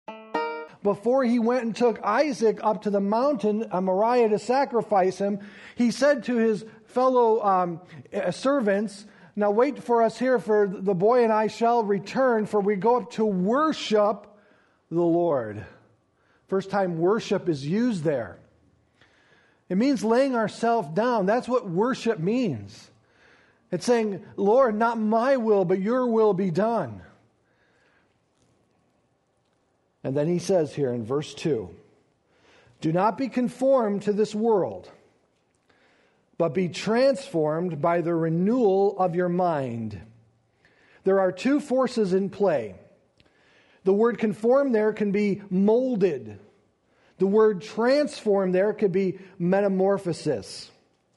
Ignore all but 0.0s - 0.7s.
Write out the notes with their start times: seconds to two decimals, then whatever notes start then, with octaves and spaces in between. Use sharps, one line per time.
0.08 A3
0.34 D#4 A#4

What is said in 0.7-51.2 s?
before he went and took Isaac up to the mountain, uh, Moriah, to sacrifice him. He said to his fellow um, uh, servants, now wait for us here, for the boy and I shall return, for we go up to worship the Lord. First time worship is used there. It means laying ourselves down. That's what worship means. It's saying, Lord, not my will, but your will be done. And then he says here in verse 2 Do not be conformed to this world, but be transformed by the renewal of your mind. There are two forces in play the word conform there can be molded. The word transform there could be metamorphosis.